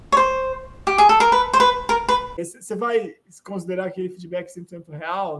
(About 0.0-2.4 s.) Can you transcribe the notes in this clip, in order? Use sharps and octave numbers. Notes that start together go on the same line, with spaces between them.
C#5
C5
G4
G#4
A4
A#4
B4
C5
B4
A#4
B4